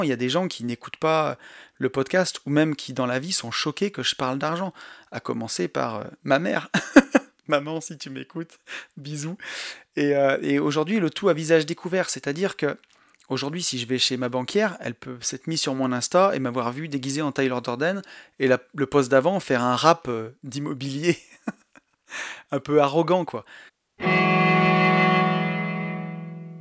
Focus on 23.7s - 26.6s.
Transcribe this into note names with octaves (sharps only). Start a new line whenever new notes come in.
E3 F#3 G#3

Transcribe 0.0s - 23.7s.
Il y a des gens qui n'écoutent pas le podcast ou même qui, dans la vie, sont choqués que je parle d'argent. À commencer par euh, ma mère. Maman, si tu m'écoutes, bisous. Et, et aujourd'hui, le tout à visage découvert. C'est-à-dire que Aujourd'hui, si je vais chez ma banquière, elle peut s'être mise sur mon Insta et m'avoir vu déguisé en Tyler Durden et le poste d'avant faire un rap euh, d'immobilier un peu arrogant, quoi.